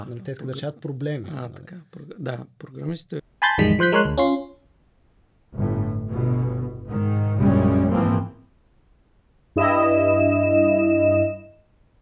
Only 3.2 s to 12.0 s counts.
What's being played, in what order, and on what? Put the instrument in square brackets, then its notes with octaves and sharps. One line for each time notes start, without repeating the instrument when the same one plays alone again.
[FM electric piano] G#5 A5 B5 C6 G6 A6
A1 F2 D#3 G3 G#3 B6
F3 C5 F#6 G6 B6
G#3 A#4 C#5 C6 F#6
D2
C#4 F4 C6
[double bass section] G1 A2
G1 B2
G#2 D#3
A#1 F#2 C#3 G3 G#3 C#4
G#2 E3 F3 A#3 C4
[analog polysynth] G2 E4 D#5 E7